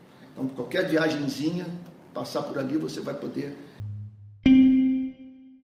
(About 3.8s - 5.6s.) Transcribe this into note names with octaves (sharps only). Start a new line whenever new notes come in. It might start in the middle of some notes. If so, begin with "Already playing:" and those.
Already playing: G#2
C4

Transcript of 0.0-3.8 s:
Então, qualquer viagemzinha, passar por ali, você vai poder